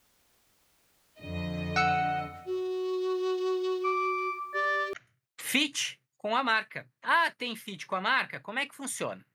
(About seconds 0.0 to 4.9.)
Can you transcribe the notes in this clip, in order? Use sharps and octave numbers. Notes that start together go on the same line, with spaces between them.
F2 D3 D#5
F#5 E6 C#7
F#4
D6
G4 D5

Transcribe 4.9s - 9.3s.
fit com a marca. Ah, tem fit com a marca? Como é que funciona?